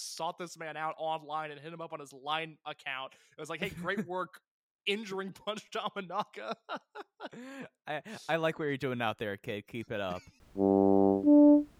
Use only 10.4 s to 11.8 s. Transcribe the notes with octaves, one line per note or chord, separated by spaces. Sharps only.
G2
D4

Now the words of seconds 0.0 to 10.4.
sought this man out online and hit him up on his line account. It was like, "Hey, great work injuring Punch Tominaga. I I like what you're doing out there, kid. Keep it up.